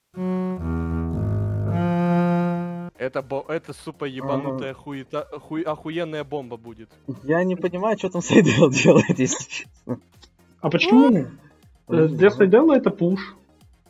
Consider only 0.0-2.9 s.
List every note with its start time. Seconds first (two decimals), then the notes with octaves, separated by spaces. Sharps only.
0.16 F#3
0.62 E2
1.12 G#1
1.71 F3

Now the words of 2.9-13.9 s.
Это, бо- это супа ебанутая хуета, хуй- охуенная бомба будет. Я не понимаю, что там Сайдел делает, если честно. А почему? Ну, Э, Для Сайдела это пуш.